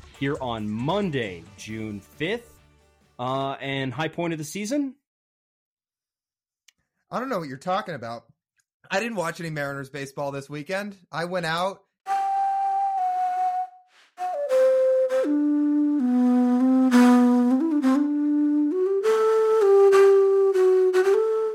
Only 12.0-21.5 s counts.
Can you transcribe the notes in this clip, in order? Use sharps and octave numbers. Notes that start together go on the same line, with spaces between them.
G5
F#5
F#5
D5
C5
C5
D4
B3
C4
B3
C4
E4
D4
C4
D4
F#4
G4
A4
G4
G4
F#4
F#4
G4
A4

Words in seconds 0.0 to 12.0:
here on Monday, June 5th. Uh, and high point of the season? I don't know what you're talking about. I didn't watch any Mariners baseball this weekend. I went out,